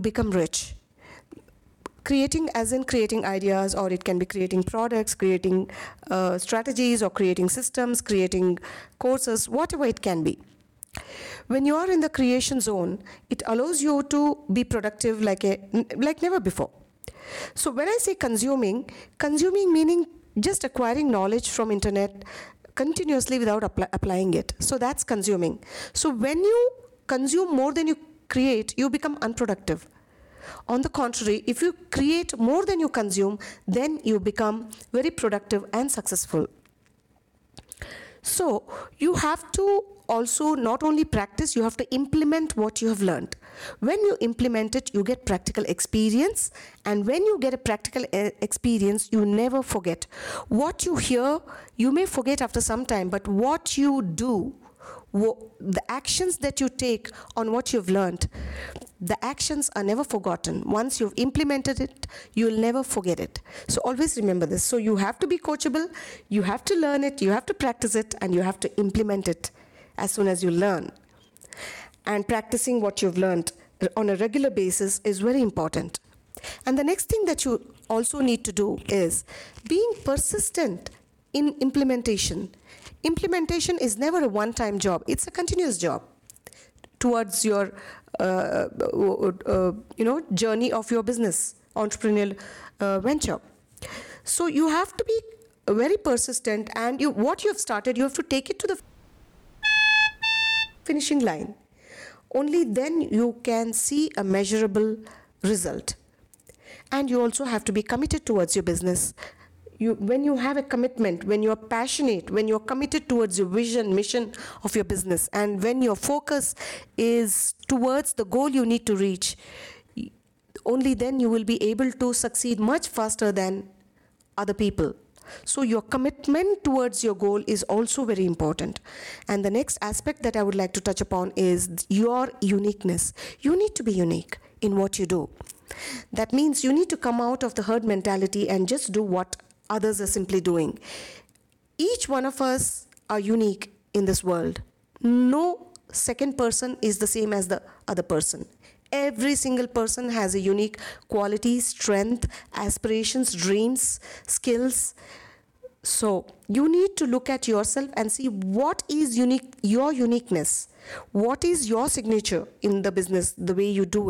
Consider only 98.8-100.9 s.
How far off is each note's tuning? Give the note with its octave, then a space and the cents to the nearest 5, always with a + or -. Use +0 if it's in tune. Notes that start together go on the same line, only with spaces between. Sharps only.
A5 -45
A5 +20